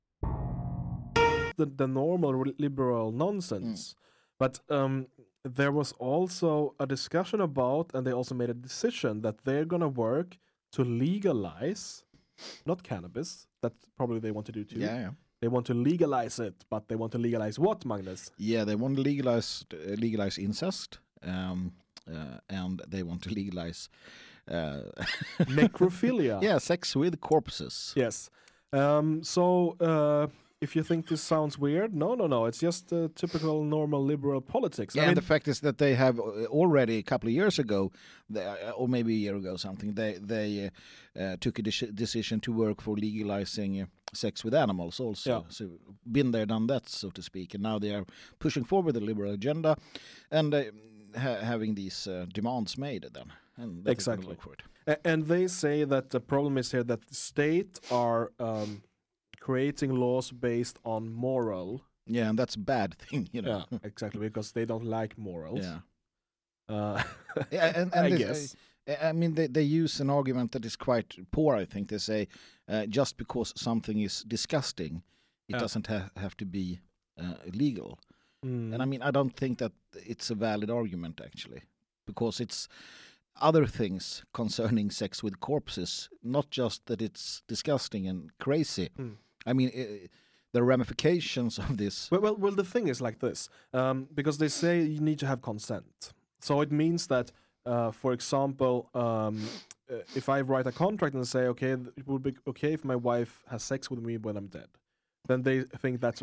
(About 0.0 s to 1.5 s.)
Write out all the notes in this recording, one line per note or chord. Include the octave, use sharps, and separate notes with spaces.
F1 A#1 B2
E2 C#3 A#4